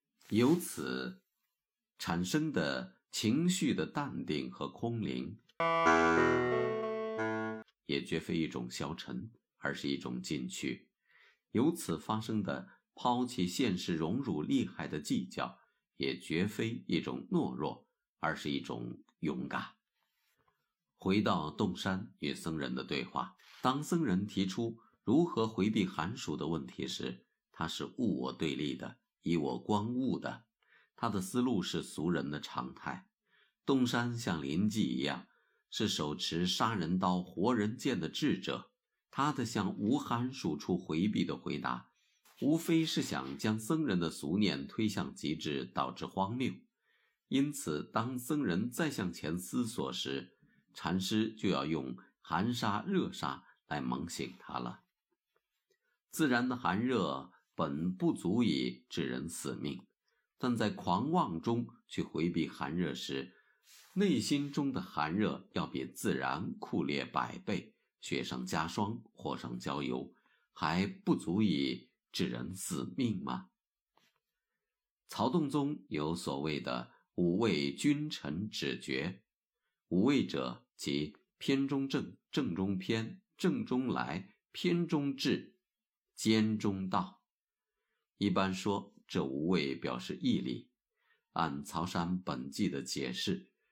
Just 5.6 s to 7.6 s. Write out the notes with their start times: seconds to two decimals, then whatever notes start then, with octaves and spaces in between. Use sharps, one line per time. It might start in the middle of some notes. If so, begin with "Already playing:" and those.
Already playing: E3
5.84 E2
6.17 B2
6.50 A3
6.83 A3
7.17 A2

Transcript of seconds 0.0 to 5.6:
由此产生的情绪的淡定和空灵，